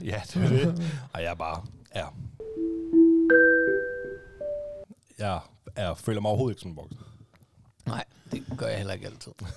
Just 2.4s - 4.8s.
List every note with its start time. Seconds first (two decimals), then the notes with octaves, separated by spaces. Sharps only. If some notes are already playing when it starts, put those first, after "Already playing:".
Already playing: A4
2.56 E4
2.93 E4
3.30 B4 G6
3.67 G4
4.05 G4
4.41 D5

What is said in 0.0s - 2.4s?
født- Ja, det er det. Og jeg bare... Ja,